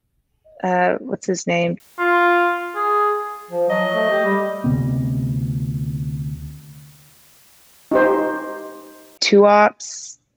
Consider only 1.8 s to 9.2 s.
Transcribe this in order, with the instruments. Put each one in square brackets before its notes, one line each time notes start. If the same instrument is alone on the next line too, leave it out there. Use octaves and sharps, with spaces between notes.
[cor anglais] F4
G#4
[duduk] F3
[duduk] F#3 [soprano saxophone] D#5
[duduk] A3
G4
G3
[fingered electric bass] D2 C3 B3 C4
[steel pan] D#4 G4 C5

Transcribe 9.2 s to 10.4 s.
Two ops,